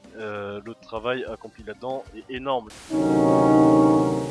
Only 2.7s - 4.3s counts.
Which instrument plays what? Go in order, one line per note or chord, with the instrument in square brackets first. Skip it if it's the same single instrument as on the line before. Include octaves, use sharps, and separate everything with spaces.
[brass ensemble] D2 C3 D#3 F#3 C#4 D#4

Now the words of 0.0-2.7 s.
Euh, le travail accompli là-dedans est énorme.